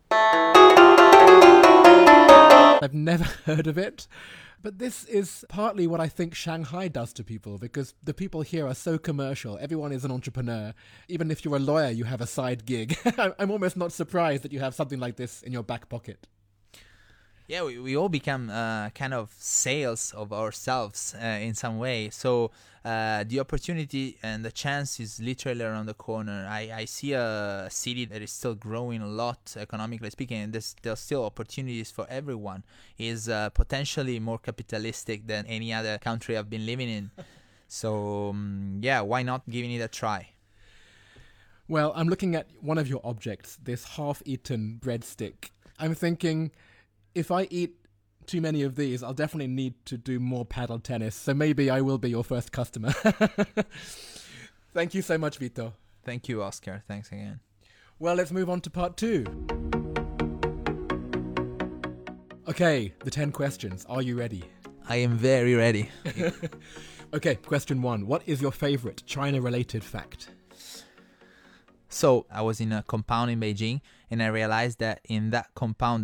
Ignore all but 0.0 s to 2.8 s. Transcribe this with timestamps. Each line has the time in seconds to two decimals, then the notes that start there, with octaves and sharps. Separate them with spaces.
0.11 A3
0.33 E3
0.55 E3 F#4 G#4
0.70 F#4
0.77 A3 F4 G4
0.98 A3 F4 G4
1.13 G4 A4
1.20 F#3
1.27 F#4 G#4
1.41 D3 F4 G4
1.63 D3 E4 F#4
1.84 F#3 D#4 F4
2.06 A3 D4 E4
2.28 C#3 C#4 D#4
2.50 A3 C4 D4